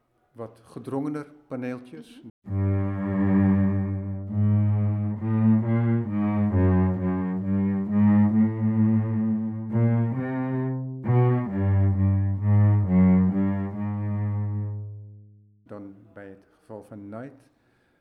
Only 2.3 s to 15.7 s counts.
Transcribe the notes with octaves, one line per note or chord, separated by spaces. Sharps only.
G2
G#2
A2
A#2
G#2
F#2
F#2
G2
G#2
A2
A#2
C3
B2
G2
G2
G#2
F#2
G2
G#2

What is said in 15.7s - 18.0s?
dan bij het geval van Night.